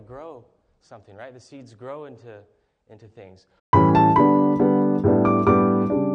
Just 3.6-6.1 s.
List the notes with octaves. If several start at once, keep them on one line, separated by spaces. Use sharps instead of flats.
A2 E3 G3 C#4 B5
A5
D3 G3 B3 D4 B5
D3 G3 B3 D4
A2 G3 B3 D4
D6
A2 G3 B3 D4 D6
C#3 G3 D4